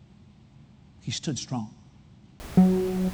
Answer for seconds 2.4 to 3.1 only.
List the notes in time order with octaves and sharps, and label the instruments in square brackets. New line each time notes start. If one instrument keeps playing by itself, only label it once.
[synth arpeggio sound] F#3